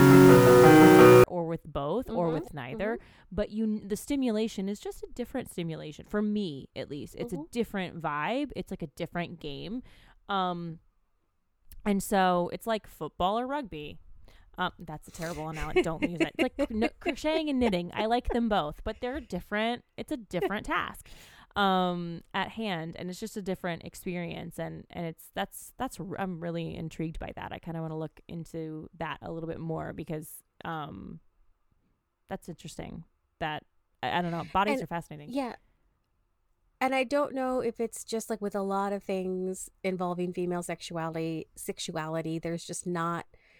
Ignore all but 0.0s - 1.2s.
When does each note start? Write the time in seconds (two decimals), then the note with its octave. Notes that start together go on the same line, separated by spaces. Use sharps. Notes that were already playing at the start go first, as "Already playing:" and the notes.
Already playing: C#3 F#3
0.11 F#3
0.29 B2
0.46 B2
0.63 D#3
0.81 F#3
0.98 B2